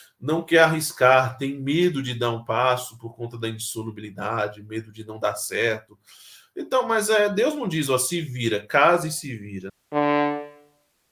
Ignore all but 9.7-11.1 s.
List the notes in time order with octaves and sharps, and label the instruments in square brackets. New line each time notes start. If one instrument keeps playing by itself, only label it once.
[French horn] D3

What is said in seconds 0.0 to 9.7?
não quer arriscar, tem medo de dar um passo por conta da insolubilidade, medo de não dar certo. Então, mas é, Deus não diz, ó, se vira, casa e se vira.